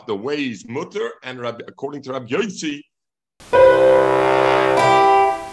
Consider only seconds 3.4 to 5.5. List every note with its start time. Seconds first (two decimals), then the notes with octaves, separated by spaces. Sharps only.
3.53 C2 B4 C5
4.77 E4 G4